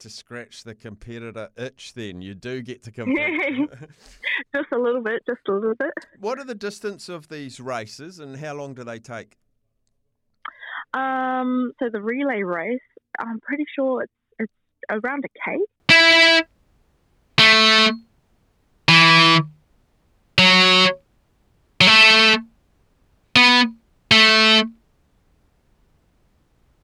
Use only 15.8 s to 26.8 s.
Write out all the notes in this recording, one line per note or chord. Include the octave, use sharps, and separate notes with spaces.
E4
A3
E3
F#3
F#3
A3
B3
A3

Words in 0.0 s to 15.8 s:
to scratch the competitor itch then. You do get to compete. just a little bit, just a little bit. What are the distance of these races and how long do they take? Um, so the relay race, I'm pretty sure it's, it's around a K